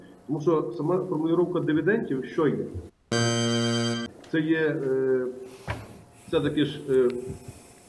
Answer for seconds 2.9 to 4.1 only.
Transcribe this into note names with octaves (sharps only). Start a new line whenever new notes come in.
A#2 G6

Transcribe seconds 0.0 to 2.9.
Тому що сама формулювання дивідендів, що є?